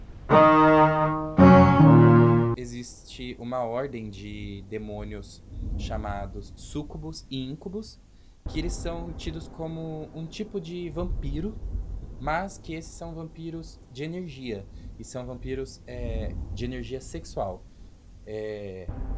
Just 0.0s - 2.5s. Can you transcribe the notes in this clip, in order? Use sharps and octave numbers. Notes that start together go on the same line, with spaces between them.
D#3
F1 F#2 F#3 C#4
A#2 D#3